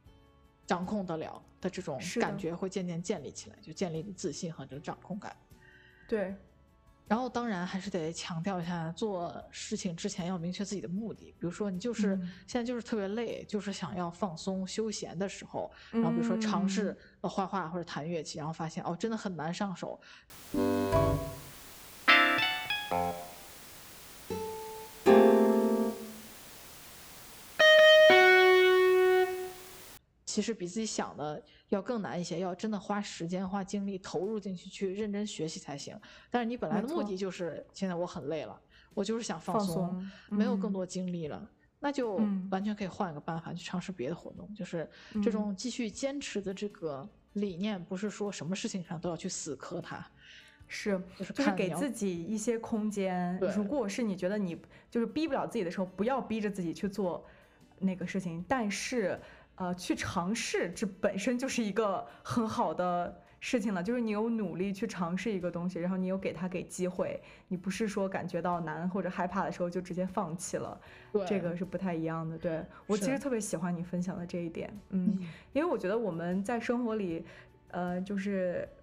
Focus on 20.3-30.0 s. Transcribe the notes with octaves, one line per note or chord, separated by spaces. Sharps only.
G2 B3 D4
G1 D#2 C#3 E4 C#6
C4 D4 E4 D#5 F5 A5
F#5 A5
G#5
F2
A4
A3 A#3 C4 F4 G4 G#4
D#5
D#5
F#4